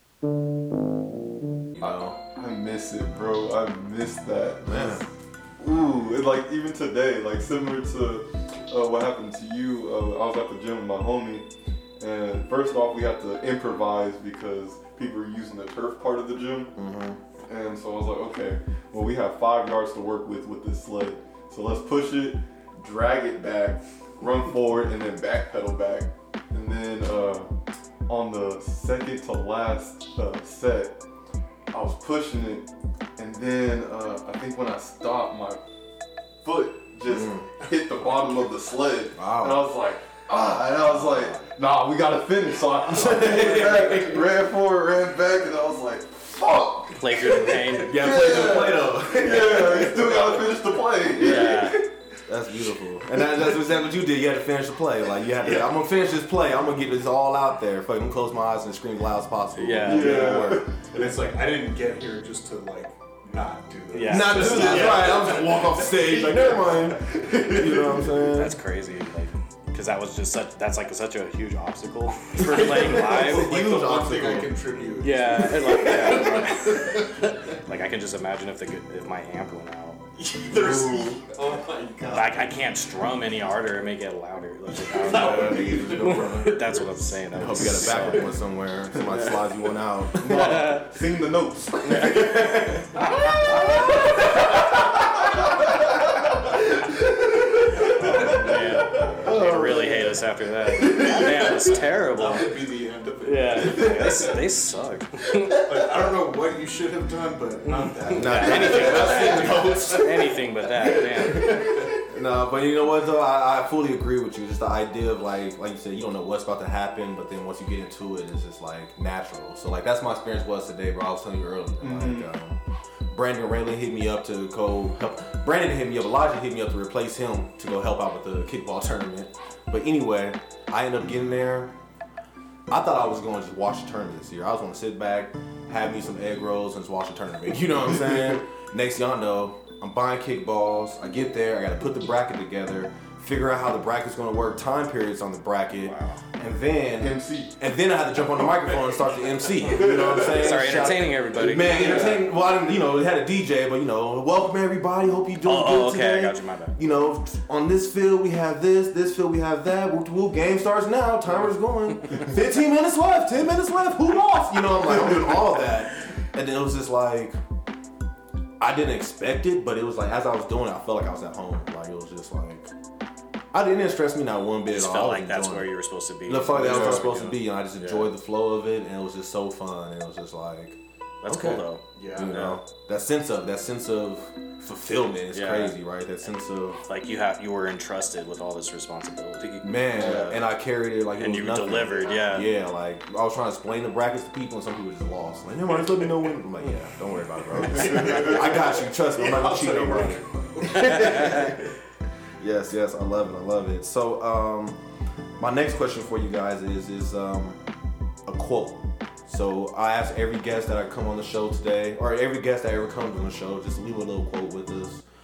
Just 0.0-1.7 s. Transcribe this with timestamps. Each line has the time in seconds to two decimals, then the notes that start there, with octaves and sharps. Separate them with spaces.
0.23 D3
0.71 G#1
1.11 A#1
1.41 D3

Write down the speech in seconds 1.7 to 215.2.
You know, I miss it, bro. I miss that. man. Ooh, and like even today, like similar to uh, what happened to you. Uh, I was at the gym with my homie, and first off, we had to improvise because people were using the turf part of the gym. Mm-hmm. And so I was like, okay, well, we have five yards to work with with this sled. So let's push it, drag it back, run forward, and then backpedal back. And then uh, on the second to last uh, set, I was pushing it, and then uh, I think when I stopped, my foot just hit the bottom of the sled, Wow. and I was like, ah, and I was like, nah, we gotta finish. So I, I came back, ran forward, ran back, and I was like, fuck. Play through the pain. Yeah, play through the play though. Yeah, you still gotta finish the play. Yeah. That's beautiful. And that, that's exactly what you did. You had to finish the play. Like you had to. I'm gonna finish this play. I'm gonna get this all out there. Fucking close my eyes and scream as loud as possible. Yeah. Make Yeah. And it's like I didn't get here just to like not do this. Yeah. Not just Yeah. right. I'm just gonna walk off stage. Like never mind. You know what I'm saying? That's crazy. Like, because that was just such. That's like such a huge obstacle for playing live. It's a Like huge the one thing I obstacle. contribute. Yeah, and like, yeah, like I can just imagine if the if my amp went out. There's, oh my god. Like I can't strum any harder and make it louder. Like, I don't know. nigga, no. That's what I'm saying. That I hope you got a suck. backup one somewhere. Somebody slides you one out. Sing the notes. Man, they really hate us after that. Man, it was terrible. Yeah, they, they suck. Like, I don't know what you should have done, but not that. Not anything but that. Anything but that, man. No, but you know what though, I, I fully agree with you. Just the idea of like, like you said, you don't know what's about to happen, but then once you get into it, it's just like natural. So like that's my experience was today, bro. I was telling you earlier, like um, Brandon Raylan hit me up to go help. Brandon hit me up. Elijah hit me up to replace him to go help out with the kickball tournament. But anyway, I ended up getting there. I thought I was going to just watch the tournament this year. I was going to sit back, have me some egg rolls, and just watch the tournament. You know what I'm saying? Next, y'all know, I'm buying kickballs. I get there, I got to put the bracket together, figure out how the bracket's going to work, time periods on the bracket, Wow. and then MC. and then I had to jump on the microphone and start the MC. You know what I'm saying? Sorry, Shout- entertaining everybody. Man, entertaining. Well, I didn't, you know, it had a DJ, but you know, welcome everybody. Hope you doing Oh, good oh, okay, today. I got you, my bad. You know, on this field we have this, this field we have that. Whoop, whoop, game starts now. Timer's going. 15 minutes left. 10 minutes left. Who lost? You know, I'm like, I'm doing all that, and then it was just like, I didn't expect it, but it was like as I was doing it, I felt like I was at home. Like it was just like, I didn't stress me not one bit Just at all. felt like that's where it. you were supposed to be. The fuck that was I was supposed to be, and I just Yeah. enjoyed the flow of it, and it was just so fun. And it was just like, That's Okay. cool though. Yeah. you know, that sense of that sense of fulfillment is Yeah. crazy, right? That sense of Like you have, you were entrusted with all this responsibility. man, Yeah. and I carried it like it And was you nothing. delivered, yeah. Yeah, like I was trying to explain the brackets to people, and some people just lost. Like, never mind, just let me know when. I'm like, yeah, don't worry about it, bro. I got you. Trust me, I'm not I'll gonna cheat tell you bro. right. Yes, yes, I love it. I love it. So, um, my next question for you guys is is um, a quote. So I ask every guest that I come on the show today, or every guest that ever comes on the show, just leave a little quote with us.